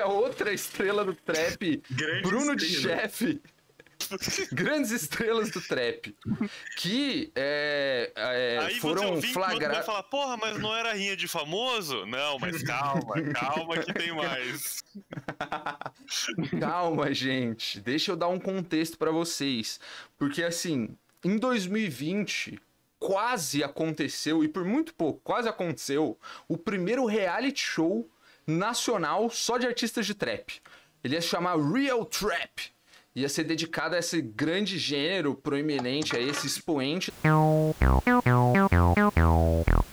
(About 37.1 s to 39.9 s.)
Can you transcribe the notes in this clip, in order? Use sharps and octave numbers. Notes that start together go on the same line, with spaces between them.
D#3
C2
B3
B2
G3
F2
G#3
E2
E1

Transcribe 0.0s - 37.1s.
a outra estrela do trap, Grande Bruno de estrela. Chefe. Grandes estrelas do trap. Que é, é, Aí foram ouvinte vai falar, porra, mas não era rinha de famoso? Não, mas calma, calma que tem mais. Calma, gente. Deixa eu dar um contexto pra vocês. Porque, assim, em 2020, quase aconteceu, e por muito pouco, quase aconteceu, o primeiro reality show nacional só de artistas de trap. Ele ia se chamar Real Trap. Ia ser dedicado a esse grande gênero proeminente, a esse expoente